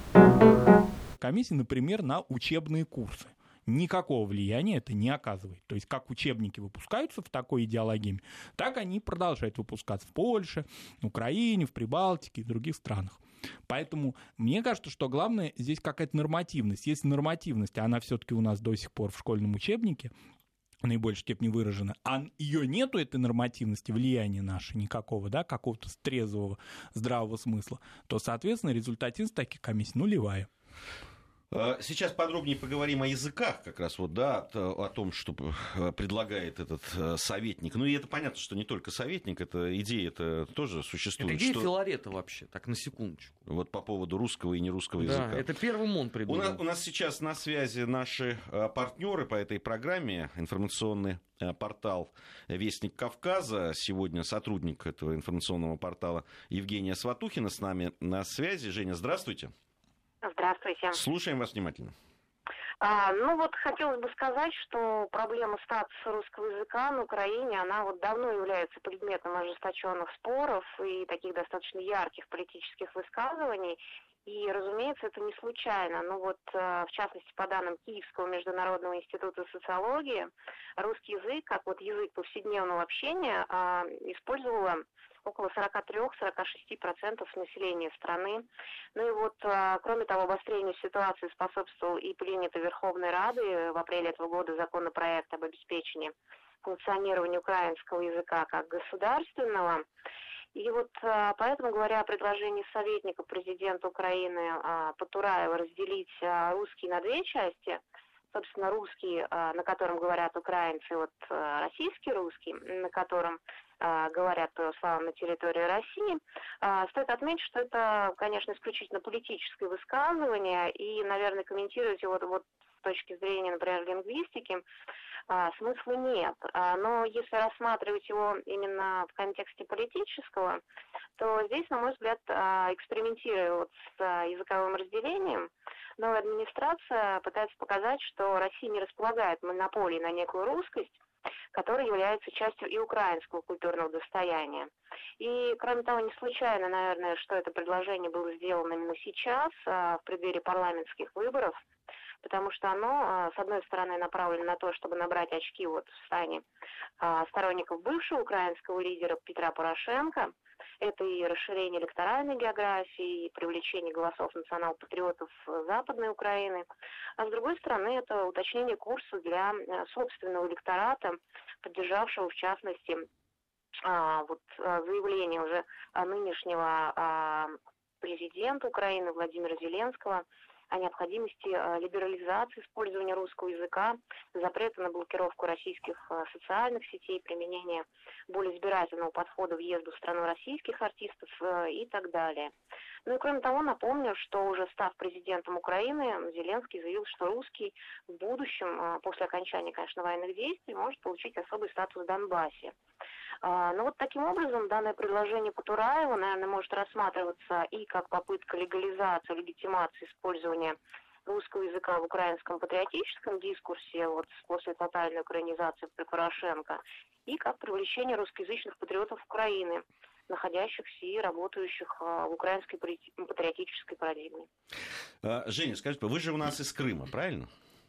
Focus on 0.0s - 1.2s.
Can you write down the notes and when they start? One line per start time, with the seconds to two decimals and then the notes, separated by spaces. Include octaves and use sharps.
0.15 C2 B2 F#3 G#3
0.41 G3 A3
0.66 F#3 G#3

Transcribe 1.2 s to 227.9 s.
в комиссию, например, на учебные курсы. Никакого влияния это не оказывает. То есть как учебники выпускаются в такой идеологии, так они продолжают выпускаться в Польше, Украине, в Прибалтике и других странах. Поэтому мне кажется, что главное здесь какая-то нормативность. Есть нормативность, она все-таки у нас до сих пор в школьном учебнике, наибольшей степени выражена, а ее нету, этой нормативности, влияния нашего никакого, да, какого-то трезвого, здравого смысла, то, соответственно, результативность таких комиссий нулевая. Э, сейчас подробнее поговорим о языках, как раз вот, да, о том, что э, предлагает этот э, советник. Ну и это понятно, что не только советник, это идея это тоже существует. Это идея что... Филарета вообще, так на секундочку. Вот по поводу русского и нерусского да, языка. это первым он придумал. У нас, у нас сейчас на связи наши партнеры по этой программе, информационный портал «Вестник Кавказа». Сегодня сотрудник этого информационного портала Евгения Сватухина с нами на связи. Женя, здравствуйте. Здравствуйте. Слушаем вас внимательно. А, ну вот хотелось бы сказать, что проблема статуса русского языка на Украине, она вот давно является предметом ожесточенных споров и таких достаточно ярких политических высказываний. И, разумеется, это не случайно. Ну вот, в частности, по данным Киевского международного института социологии, русский язык, как вот язык повседневного общения, использовала около 43-46% населения страны. Ну и вот, а, кроме того, обострению ситуации способствовал и принятый Верховной Радой в апреле этого года законопроект об обеспечении функционирования украинского языка как государственного. И вот а, поэтому, говоря о предложении советника президента Украины а, Потураева разделить русский на две части, собственно, русский, на котором говорят украинцы, вот российский русский, на котором говорят православные на территории России. А, стоит отметить, что это, конечно, исключительно политическое высказывание, и, наверное, комментировать его вот с точки зрения, например, лингвистики, а, смысла нет. Но если рассматривать его именно в контексте политического, то здесь, на мой взгляд, экспериментируя вот с языковым разделением, новая администрация пытается показать, что Россия не располагает монополией на некую русскость, который является частью и украинского культурного достояния. И, кроме того, не случайно, наверное, что это предложение было сделано именно сейчас, а, в преддверии парламентских выборов, потому что оно, а, с одной стороны, направлено на то, чтобы набрать очки вот в стане а, сторонников бывшего украинского лидера Петра Порошенко, это и расширение электоральной географии, и привлечение голосов национал-патриотов Западной Украины. А с другой стороны, это уточнение курса для э, собственного электората, поддержавшего, в частности, а, вот, а, заявление уже нынешнего а, президента Украины Владимира Зеленского о необходимости э, либерализации использования русского языка, запрета на блокировку российских э, социальных сетей, применения более избирательного подхода въезду в страну российских артистов э, и так далее. Ну и кроме того, напомню, что уже став президентом Украины, Зеленский заявил, что русский в будущем, после окончания, конечно, военных действий, может получить особый статус в Донбассе. А, ну вот таким образом данное предложение Кутураева, наверное, может рассматриваться и как попытка легализации, легитимации использования русского языка в украинском патриотическом дискурсе вот после тотальной украинизации при Порошенко, и как привлечение русскоязычных патриотов Украины, находящихся и работающих а, в украинской патриотической парадигме. А, Женя, скажите, вы же у нас из Крыма, правильно?